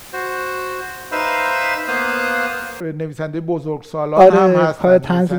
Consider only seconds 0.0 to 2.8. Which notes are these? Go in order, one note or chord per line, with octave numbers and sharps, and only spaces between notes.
F#4 C5
D#4 B4 C5 E5 F5 B5
A#3 B3 C5 F5 D#6 F#6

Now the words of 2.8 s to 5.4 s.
نویسنده بزرگ سالان آره، هم هستن نویسنده